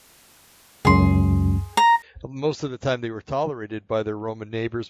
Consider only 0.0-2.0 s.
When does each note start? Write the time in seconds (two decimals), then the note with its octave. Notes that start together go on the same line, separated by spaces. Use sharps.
0.85 C#2 F#2 G#4 C6
1.77 A#5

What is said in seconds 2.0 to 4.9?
most of the time, they were tolerated by their Roman neighbors.